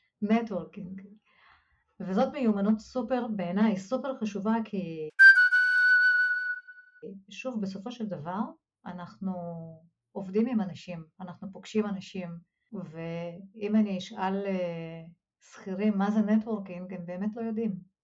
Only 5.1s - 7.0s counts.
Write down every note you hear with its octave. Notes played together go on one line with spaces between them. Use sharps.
G6
F#6
F#6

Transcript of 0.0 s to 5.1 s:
networking. וזאת מיומנות סופר, בעיניי סופר חשובה, כי